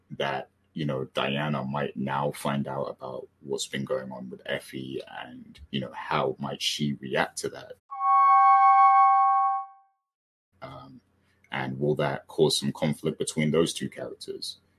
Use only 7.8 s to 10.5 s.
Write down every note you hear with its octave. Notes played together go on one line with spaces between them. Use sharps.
G5 C#6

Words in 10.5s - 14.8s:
Um, and will that cause some conflict between those two characters?